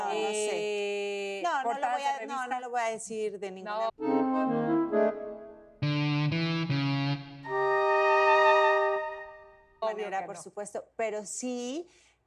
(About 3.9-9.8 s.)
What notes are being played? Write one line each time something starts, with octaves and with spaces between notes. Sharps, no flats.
C#3 C4 D#4 A4
D#4 C5
D#3 A#3
E4
G#3 A3 D4 G#4
D3
E3
C#3
G4 D#5 A#5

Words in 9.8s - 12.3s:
manera, por no. supuesto, pero sí